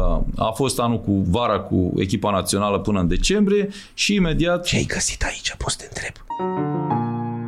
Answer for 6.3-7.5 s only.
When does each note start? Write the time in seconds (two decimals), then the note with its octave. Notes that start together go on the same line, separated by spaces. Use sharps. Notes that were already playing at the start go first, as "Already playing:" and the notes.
Already playing: A#5
6.39 F#3
6.57 D3
6.74 F3
6.90 A#2 G#5